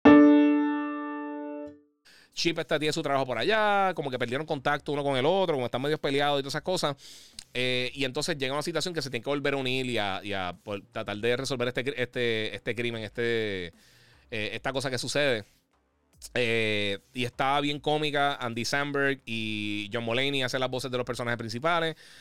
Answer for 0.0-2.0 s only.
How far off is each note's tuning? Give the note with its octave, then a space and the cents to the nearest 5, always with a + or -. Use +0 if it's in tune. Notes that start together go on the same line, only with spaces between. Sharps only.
D4 +0 A4 +0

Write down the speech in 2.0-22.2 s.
Chip está, tiene su trabajo por allá. Como que perdieron contacto uno con el otro, como están medio peleados y todas esas cosas. Eh, y entonces llega una situación que se tiene que volver a unir y a, tratar de resolver este, este, este crimen, este, eh, esta cosa que sucede. Eh, y estaba bien cómica. Andy Samberg y John Mulaney hacen las voces de los personajes principales.